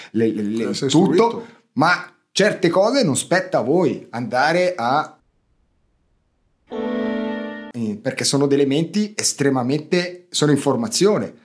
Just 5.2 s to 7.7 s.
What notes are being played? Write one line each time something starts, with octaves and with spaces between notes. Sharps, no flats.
A3 B3 D4 A4 A#4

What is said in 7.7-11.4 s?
Eh, perché sono dei elementi estremamente... sono informazione.